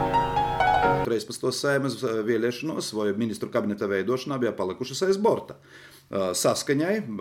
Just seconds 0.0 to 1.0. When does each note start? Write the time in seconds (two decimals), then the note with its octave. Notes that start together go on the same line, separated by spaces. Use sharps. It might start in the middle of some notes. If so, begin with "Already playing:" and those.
Already playing: C3 D#3 F#3 G#5
0.14 A#5
0.36 G#5
0.60 F#5
0.67 G#5
0.74 F#5
0.82 C#3 F#3 A#4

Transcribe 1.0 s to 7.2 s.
13. sēmas vēlēšanos vai ministru kabineta veidošanā bija palikušas aiz borta. Saskaņai